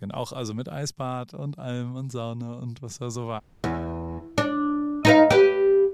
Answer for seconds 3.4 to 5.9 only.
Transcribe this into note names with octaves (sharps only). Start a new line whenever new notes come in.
E2
D4
D#4 B4 F5
G4 B4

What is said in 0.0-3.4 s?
Und auch also mit Eisbad und allem und Sauna und was da so war.